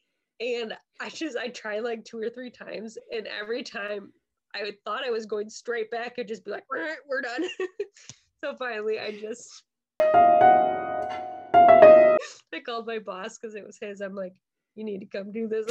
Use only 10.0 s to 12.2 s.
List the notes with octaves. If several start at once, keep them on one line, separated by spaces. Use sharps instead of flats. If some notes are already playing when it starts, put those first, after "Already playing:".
Already playing: D#5
F5
F#5
F5
E5
D#5